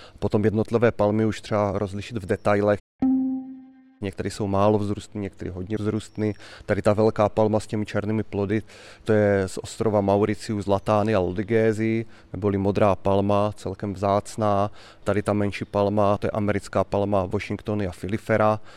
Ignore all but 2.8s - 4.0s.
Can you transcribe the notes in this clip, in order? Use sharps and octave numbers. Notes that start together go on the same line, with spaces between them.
C4